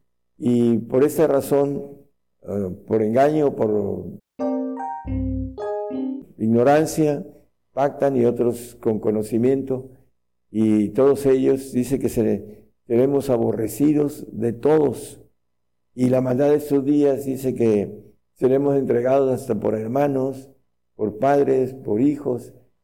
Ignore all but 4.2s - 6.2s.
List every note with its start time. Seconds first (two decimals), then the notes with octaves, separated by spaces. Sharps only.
4.39 C4 A#4 D5 G5
4.77 G5 A#5
5.05 B1 G2 C4
5.58 G#4 D#5 G#5
5.90 C4 D4 G4